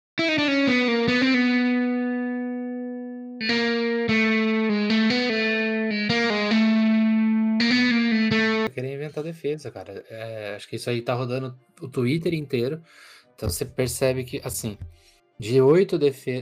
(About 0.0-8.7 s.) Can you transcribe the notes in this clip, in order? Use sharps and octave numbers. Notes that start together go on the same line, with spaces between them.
E4
D#4
D4
C#4
B3
A#3
B3
C4
B3
A3
A#3
A3
G#3
A3
B3
A3
G#3
A#3
G#3
A3
A#3
B3
A#3
A3
A3